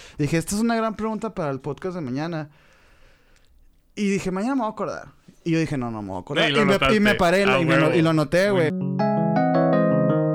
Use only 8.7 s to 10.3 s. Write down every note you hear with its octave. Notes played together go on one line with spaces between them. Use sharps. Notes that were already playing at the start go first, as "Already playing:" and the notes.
Already playing: F#3
C#3
G#3 E5 G#5
E3
C4 D#5 F#5
E3 C#5 E5
G#3 C5 D#5
C#3
D#3